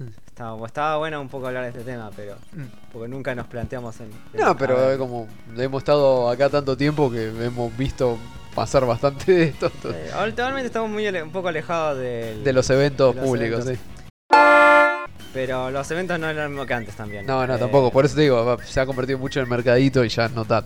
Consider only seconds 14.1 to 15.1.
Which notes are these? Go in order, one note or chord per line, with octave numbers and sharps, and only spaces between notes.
D4 F4 A5